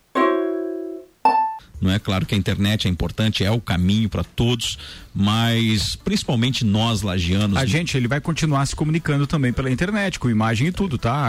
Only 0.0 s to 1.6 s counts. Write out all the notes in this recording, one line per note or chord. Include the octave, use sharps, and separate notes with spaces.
E4 F#4 C5 C#5
A5